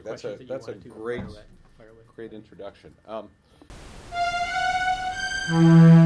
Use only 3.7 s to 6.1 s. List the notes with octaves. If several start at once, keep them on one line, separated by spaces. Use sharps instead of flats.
F5
F#5
G6
E3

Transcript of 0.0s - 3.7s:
the That's questions a that you that's a to. great Fire away. Fire away. great introduction. Um,